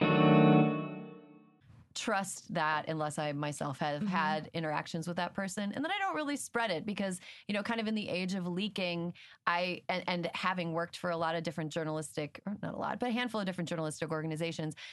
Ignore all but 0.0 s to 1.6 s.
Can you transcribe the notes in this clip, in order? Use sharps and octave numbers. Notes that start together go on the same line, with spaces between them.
D#3 F#3 A3 D4 F#4